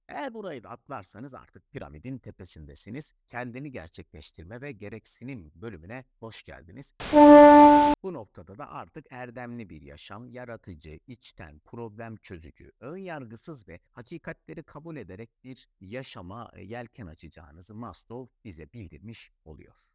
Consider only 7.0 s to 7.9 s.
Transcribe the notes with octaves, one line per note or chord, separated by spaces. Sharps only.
D4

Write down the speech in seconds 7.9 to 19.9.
Bu noktada da artık erdemli bir yaşam, yaratıcı, içten, problem çözücü, ön yargısız ve hakikatleri kabul ederek bir yaşama yelken açacağınızı Maslow bize bildirmiş oluyor.